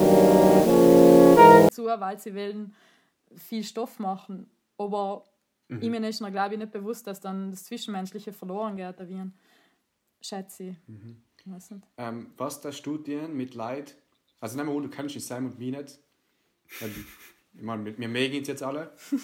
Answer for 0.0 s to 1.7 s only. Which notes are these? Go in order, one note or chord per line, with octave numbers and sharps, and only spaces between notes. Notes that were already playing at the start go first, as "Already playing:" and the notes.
Already playing: G2 D#3 F#3 A#3 C#4
C#3 F3 A#3 C#4
G#2 E3 A#4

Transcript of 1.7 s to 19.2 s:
zu, weil sie wollen viel Stoff machen. Aber Mhm. ich mir ist mir, glaube ich, nicht bewusst, dass dann das Zwischenmenschliche verloren geht. Wie ein Schätze ich. Mhm. Ich weiß nicht. Ähm, was da Studien mit Leid, also nehmen wir an, du kennst die Sam und mich nicht. Ich meine, mit mir mögen es jetzt alle.